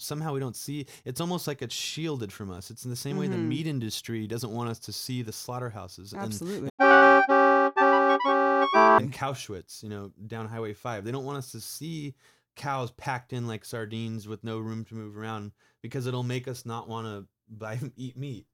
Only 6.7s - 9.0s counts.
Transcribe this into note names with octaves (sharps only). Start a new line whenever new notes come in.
C#4 G4 G5
F#5
G5
C#4 G4
C#4 G4 A5
B5
C#6
B5
C#4 G4 C#6
C#6
A3 E4 G4 D6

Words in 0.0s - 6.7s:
somehow we don't see it's almost like it's shielded from us. It's in the same way the Mhm. meat industry doesn't want us to see the slaughterhouses and, Absolutely.